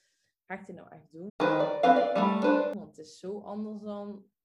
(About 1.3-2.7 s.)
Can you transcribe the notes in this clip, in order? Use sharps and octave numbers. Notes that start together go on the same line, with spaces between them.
D#3 B4 C5
D5
B3 C4 B4 F5
D5
G3 A3 B5
D4 B4 C5